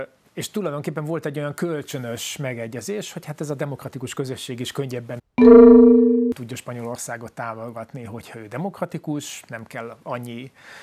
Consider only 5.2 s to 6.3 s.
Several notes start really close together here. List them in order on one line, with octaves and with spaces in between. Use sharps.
B3 A4 A#4